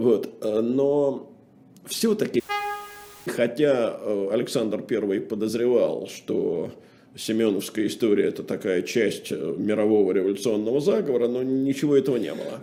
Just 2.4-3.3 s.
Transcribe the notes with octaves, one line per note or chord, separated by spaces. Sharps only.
G#4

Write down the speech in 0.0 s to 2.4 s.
вот. Но все-таки,